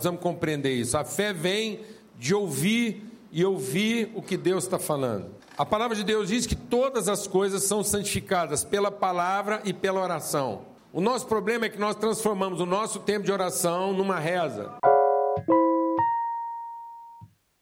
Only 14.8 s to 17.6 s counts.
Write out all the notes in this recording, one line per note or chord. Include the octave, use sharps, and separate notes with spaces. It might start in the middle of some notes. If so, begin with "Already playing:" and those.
G#4 C#5 D5 F5 F#5 B5
E4 C5 B5
A#5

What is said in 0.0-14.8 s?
precisamos compreender isso. A fé vem de ouvir e ouvir o que Deus está falando. A palavra de Deus diz que todas as coisas são santificadas pela palavra e pela oração. O nosso problema é que nós transformamos o nosso tempo de oração numa reza.